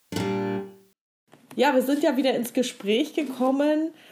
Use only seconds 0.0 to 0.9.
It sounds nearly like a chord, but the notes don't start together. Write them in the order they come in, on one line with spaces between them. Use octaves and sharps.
D4 A#2 G3